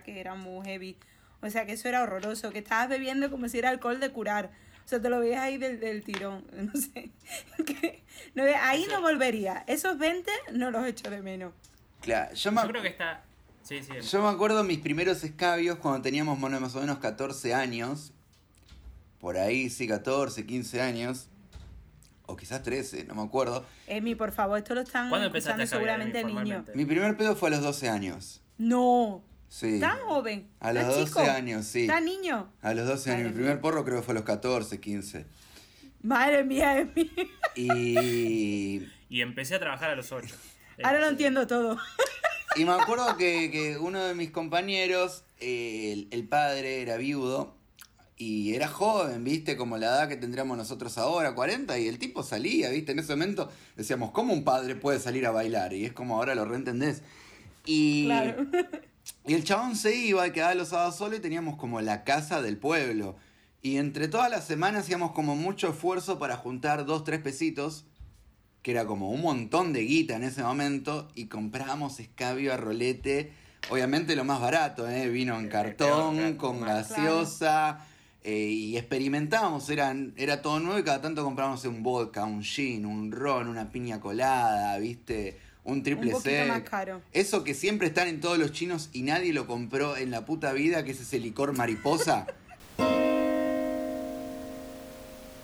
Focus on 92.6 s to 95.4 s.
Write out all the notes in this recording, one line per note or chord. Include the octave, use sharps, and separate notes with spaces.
A#3 C4 D#4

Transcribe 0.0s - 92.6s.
que eran muy heavy. O sea, que eso era horroroso, que estabas bebiendo como si era alcohol de curar. O sea, te lo veías ahí del, del tirón. No sé. No, ahí no volvería. Esos 20 no los echo de menos. Claro, yo me, Yo creo que está. Sí, sí. yo me acuerdo mis primeros escabios cuando teníamos bueno, más o menos 14 años. Por ahí, sí, 14, 15 años. O quizás 13, no me acuerdo. Emi, por favor, esto lo están ¿Cuándo empezaste a seguramente niños. Mi primer pedo fue a los 12 años. No, Sí. tan joven. A los tan 12 chico, años, sí. Tan niño. A los 12 años. Madre Mi primer mía. porro creo que fue a los 14, 15. Madre mía, Emi. Y, Y empecé a trabajar a los 8. Ahora lo entiendo todo. y me acuerdo que, que uno de mis compañeros, eh, el, el padre era viudo y era joven, ¿viste? Como la edad que tendríamos nosotros ahora, 40, y el tipo salía, ¿viste? En ese momento decíamos, ¿cómo un padre puede salir a bailar? Y es como ahora lo reentendés. Y, Claro. y el chabón se iba y quedaba los sábados solo y teníamos como la casa del pueblo. Y entre todas las semanas hacíamos como mucho esfuerzo para juntar dos, tres pesitos, que era como un montón de guita en ese momento, y comprábamos escabio a rolete, obviamente lo más barato, ¿eh? vino en cartón, con gaseosa, eh, y experimentábamos, eran, era todo nuevo y cada tanto comprábamos un vodka, un gin, un ron, una piña colada, ¿viste? Un triple Un poquito sec. más caro. Eso que siempre están en todos los chinos y nadie lo compró en la puta vida, que es ese licor mariposa,